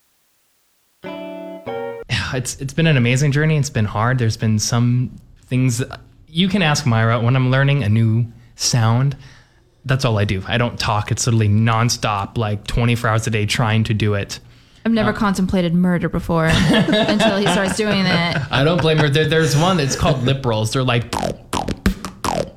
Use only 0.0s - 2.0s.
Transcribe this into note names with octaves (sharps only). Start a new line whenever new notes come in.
F#3 D4 E4
B2 A#4 C#5 G5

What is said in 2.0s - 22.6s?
it's it's been an amazing journey. It's been hard. There's been some things that- you can ask Myra when I'm learning a new sound. That's all I do. I don't talk. It's literally nonstop, like 24 hours a day, trying to do it. I've never uh, contemplated murder before until he starts doing it. I don't blame her. There, there's one that's called lip rolls. They're like,